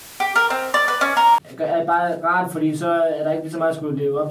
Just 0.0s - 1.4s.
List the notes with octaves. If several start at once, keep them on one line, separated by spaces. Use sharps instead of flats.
G4
A#4
C4
D5
B4
C#4
A#4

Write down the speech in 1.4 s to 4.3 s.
er bare rart, fordi så er der ikke lige så meget at skulle leve op